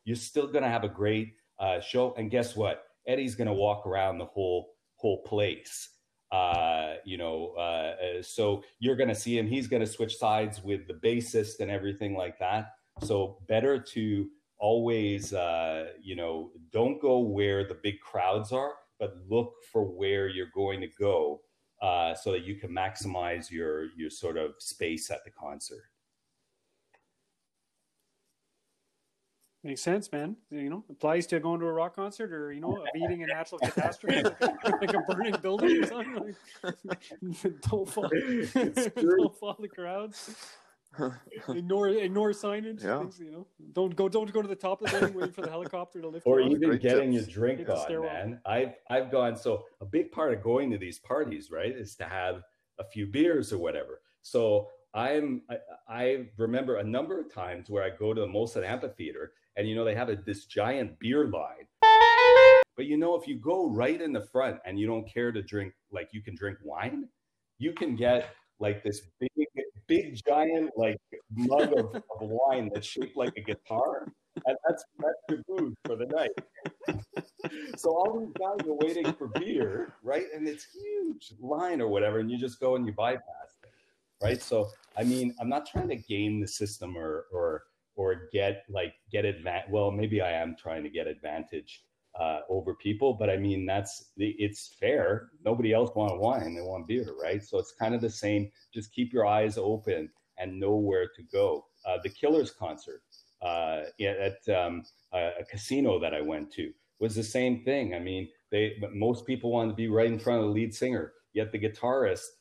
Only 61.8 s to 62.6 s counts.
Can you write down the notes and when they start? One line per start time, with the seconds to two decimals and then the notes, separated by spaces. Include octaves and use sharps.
61.82 A4
62.01 A#4
62.18 B4
62.36 C5